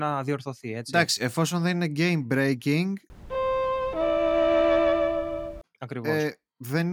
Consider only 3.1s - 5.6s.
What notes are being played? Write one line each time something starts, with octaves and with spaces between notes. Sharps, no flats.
C5
E4 D5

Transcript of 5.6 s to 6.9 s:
Ακριβώς. ε, δεν